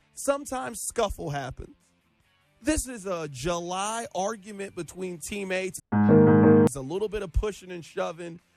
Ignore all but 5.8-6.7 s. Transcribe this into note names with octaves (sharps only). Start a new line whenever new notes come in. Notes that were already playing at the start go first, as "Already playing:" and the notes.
G#2
D#3 A#3
G#2
D#3 A#3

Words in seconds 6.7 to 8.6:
It's a little bit of pushing and shoving.